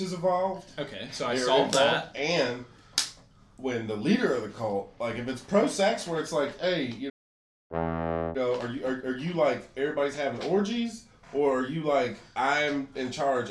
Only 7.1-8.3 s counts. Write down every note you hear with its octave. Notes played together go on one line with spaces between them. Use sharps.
E2